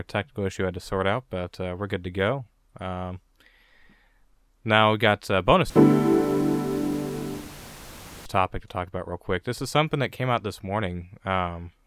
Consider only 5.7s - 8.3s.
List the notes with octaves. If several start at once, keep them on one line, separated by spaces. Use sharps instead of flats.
D3 G3 A3 B3 E4 A4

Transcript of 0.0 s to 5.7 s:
technical issue I had to sort out, but uh, we're good to go. Um, now we got a bonus